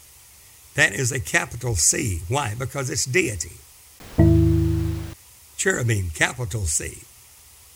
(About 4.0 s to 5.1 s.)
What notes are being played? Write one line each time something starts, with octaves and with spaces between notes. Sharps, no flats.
D#2 G#2 D#3 E4